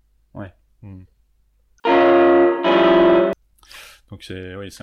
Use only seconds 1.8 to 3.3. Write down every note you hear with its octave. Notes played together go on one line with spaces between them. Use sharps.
C#4 F4 A#4
F3 G3 C#4 E4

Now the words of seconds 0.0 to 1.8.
Ouais. Hmm.